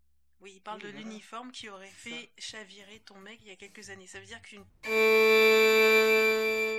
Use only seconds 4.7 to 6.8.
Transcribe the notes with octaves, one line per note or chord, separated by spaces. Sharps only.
A3 D7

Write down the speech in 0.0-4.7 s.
Oui, il parle Oui, de l'uniforme qui aurait fait chavirer ton mec il y a quelques années. Ça veut dire que